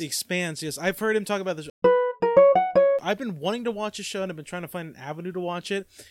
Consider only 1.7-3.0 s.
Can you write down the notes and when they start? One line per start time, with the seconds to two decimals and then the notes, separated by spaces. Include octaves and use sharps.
1.84 B4
2.22 A#4
2.37 C#5
2.55 F#5
2.75 C#5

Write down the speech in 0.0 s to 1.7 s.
The Expanse. Yes, I've heard him talk about this.